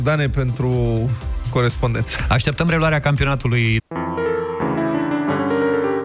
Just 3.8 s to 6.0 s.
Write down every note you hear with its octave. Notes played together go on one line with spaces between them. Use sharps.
F2 E3
A#4
A4
D2 C#3 E3
E4
D4
D4
G2 D3 C#4
C#4
A#4
A#4
A4
G4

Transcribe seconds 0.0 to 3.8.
Dane, pentru corespondență. Așteptăm reluarea campionatului